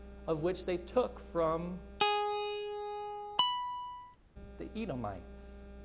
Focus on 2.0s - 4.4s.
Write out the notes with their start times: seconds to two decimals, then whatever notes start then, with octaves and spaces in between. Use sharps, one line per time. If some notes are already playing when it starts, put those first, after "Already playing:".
2.01 G#4
3.39 B5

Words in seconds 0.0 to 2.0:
of which they took from